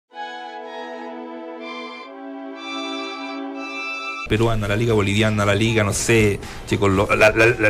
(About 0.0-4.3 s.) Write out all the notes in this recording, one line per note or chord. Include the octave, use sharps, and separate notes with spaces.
B3 E4 A4 F#5 G#5
G#5 A#5
C6 D6
C#4 E4 G4
D6 E6
D6 E6